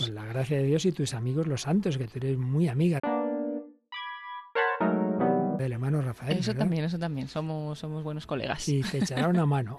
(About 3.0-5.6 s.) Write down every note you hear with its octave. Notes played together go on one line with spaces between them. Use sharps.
A#3 B3 D4
B5 D6 G#6
A#4 C5 C#5 F#5 A5 B5
F#3 G#3 A3 D#4 A#4
C3 D#3 E3 F#3 G3 B3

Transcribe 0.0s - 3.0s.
Con la gracia de Dios y tus amigos los santos, que tú eres muy amiga